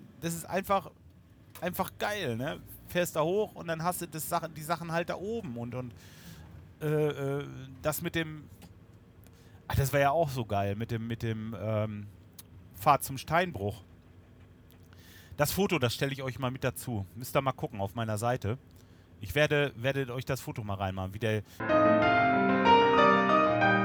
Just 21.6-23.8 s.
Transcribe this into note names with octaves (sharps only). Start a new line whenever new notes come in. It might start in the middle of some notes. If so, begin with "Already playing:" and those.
Already playing: A2 C4
F3 D#4 D#5
A3
C3 F4 F5
C3
G3
C4
D4 A#4 A#5
C3
D#6
G3 D5 D6
A#3
D#4 D#5 D#6
A#2
G3 G5 G6